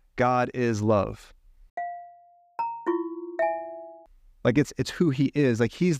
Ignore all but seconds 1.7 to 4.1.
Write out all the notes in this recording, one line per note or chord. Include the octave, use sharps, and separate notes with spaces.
F5
A#5
E4 F4 C#6
E5 G#5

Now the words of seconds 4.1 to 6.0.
Like it's it's who he is. Like he's